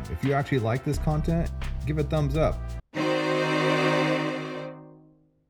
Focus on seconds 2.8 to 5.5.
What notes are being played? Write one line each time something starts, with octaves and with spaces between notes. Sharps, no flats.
D#3 C4 D#4 F#4 C5 D5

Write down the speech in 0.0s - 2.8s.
If you actually like this content, give a thumbs up.